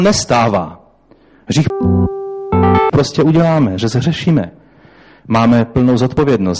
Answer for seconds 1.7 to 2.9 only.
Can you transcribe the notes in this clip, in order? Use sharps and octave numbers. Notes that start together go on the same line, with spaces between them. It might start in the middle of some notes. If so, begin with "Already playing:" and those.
Already playing: G4
F#2 F#3 B3
F#2 F#3 B3 A4
G4
A4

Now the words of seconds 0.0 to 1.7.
nestává. Hřích